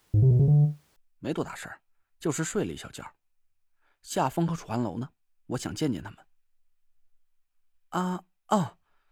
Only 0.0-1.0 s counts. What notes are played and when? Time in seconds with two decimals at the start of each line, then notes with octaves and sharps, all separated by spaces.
0.14 G#2
0.22 C3
0.31 B2
0.39 C#3
0.48 D3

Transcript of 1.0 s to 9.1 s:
没多大事儿，就是睡了一小觉。夏风和楚寒楼呢？我想见见他们。啊哦。